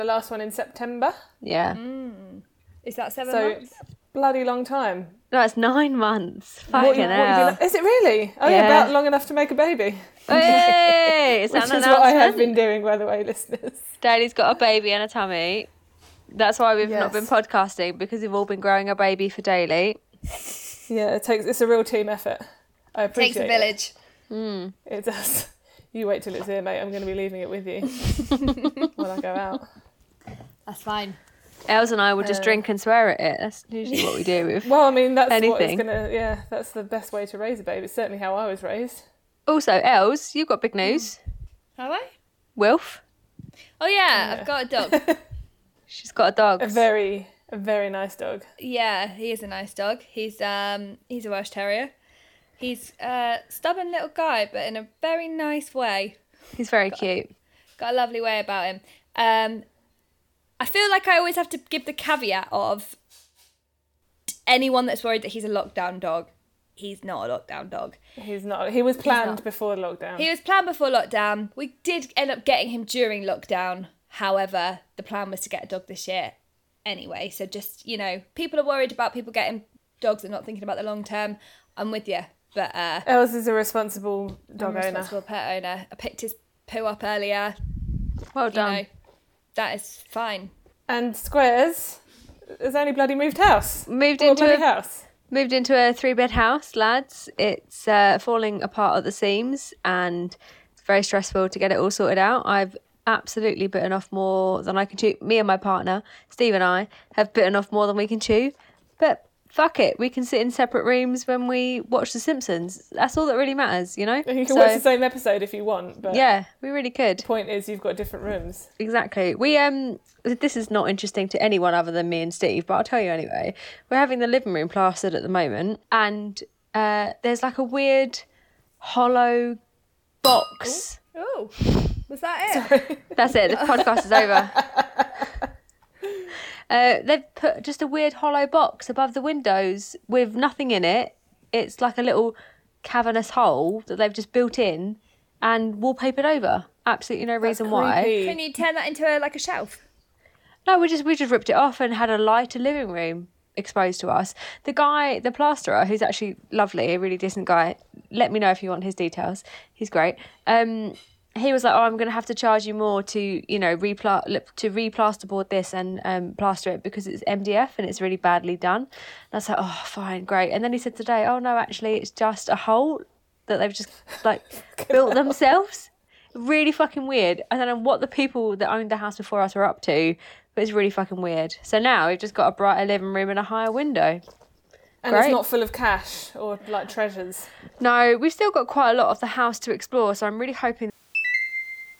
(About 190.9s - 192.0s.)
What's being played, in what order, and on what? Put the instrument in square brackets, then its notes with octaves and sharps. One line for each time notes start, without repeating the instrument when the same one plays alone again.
[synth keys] E7
B6
C7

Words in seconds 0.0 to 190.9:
the last one in September. Yeah. Mm. Is that seven So months? bloody long time. No, it's nine months. What Fucking what you hell. been- is it really? Oh yeah. Yeah. about long enough to make a baby. Hey, is Which that is an what I have been doing, by the way, listeners. Daddy's got a baby and a tummy. That's why we've not been podcasting because we've all been growing a baby for Daly. Yeah, it takes. It's a real team effort. I appreciate it. Takes a it. Village. It does. You wait till it's here, mate. I'm going to be leaving it with you when I go out. That's fine. Els and I will just Uh. drink and swear at it. That's usually what we do with. Well, I mean, that's what Anything. going to. Yeah, that's the best way to raise a baby. It's certainly how I was raised. Also, Els, you've got big news. Have I? Wilf, Oh yeah, I've got a dog. she's got a dog. A very, a very nice dog. yeah, he is a nice dog. He's um he's a Welsh Terrier. He's a stubborn little guy, but in a very nice way. He's very cute. Got a lovely way about him. Um, I feel like I always have to give the caveat of anyone that's worried that he's a lockdown dog. He's not a lockdown dog. He's not. He was planned before lockdown. He was planned before lockdown. We did end up getting him during lockdown. However, the plan was to get a dog this year anyway. So just, you know, people are worried about people getting dogs and not thinking about the long term. I'm with you. But uh Els is a responsible dog I'm a owner. responsible pet owner. I picked his poo up earlier. Well You done. know, that is fine. And Squares has only bloody moved house. Moved What a into bloody a house. Moved into a three bed house, lads. It's uh, falling apart at the seams and it's very stressful to get it all sorted out. I've absolutely bitten off more than I can chew. Me and my partner, Steve and I, have bitten off more than we can chew. But fuck it, we can sit in separate rooms when we watch The Simpsons. That's all that really matters, you know? You can So, watch the same episode if you want, but yeah, we really could. point is you've got different rooms. Exactly. We um this is not interesting to anyone other than me and Steve, but I'll tell you anyway. We're having the living room plastered at the moment and uh there's like a weird hollow box. Oh, was that it? That's it. The podcast is over. Uh, they've put just a weird hollow box above the windows with nothing in it. It's like a little cavernous hole that they've just built in and wallpapered over. Absolutely no reason why. Can you turn that into a, like a shelf? No, we just we just ripped it off and had a lighter living room exposed to us. The guy, the plasterer, who's actually lovely, a really decent guy. Let me know if you want his details. He's great. Um, he was like, "Oh, I'm going to have to charge you more to, you know, repla- to replasterboard this and um, plaster it because it's MDF and it's really badly done." And I was like, "Oh, fine, great." And then he said today, "Oh no, actually, it's just a hole that they've just like built themselves." Really fucking weird. I don't know what the people that owned the house before us were up to, but it's really fucking weird. So now we've just got a brighter living room and a higher window. And Great. it's not full of cash or like treasures. No, we've still got quite a lot of the house to explore, so I'm really hoping